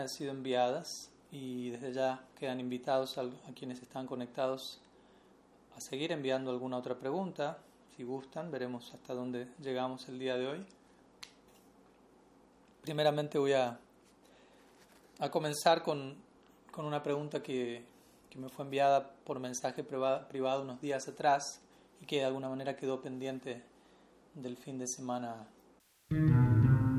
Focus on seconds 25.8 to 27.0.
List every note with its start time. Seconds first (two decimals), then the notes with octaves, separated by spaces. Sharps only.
26.11 D#3
26.28 B2
26.46 A2
26.62 C3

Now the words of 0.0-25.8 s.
han sido enviadas y desde ya quedan invitados a, a, quienes están conectados a seguir enviando alguna otra pregunta. Si gustan, veremos hasta dónde llegamos el día de hoy. Primeramente voy a, a comenzar con, con, una pregunta que, que, me fue enviada por mensaje privado, unos días atrás y que de alguna manera quedó pendiente del fin de semana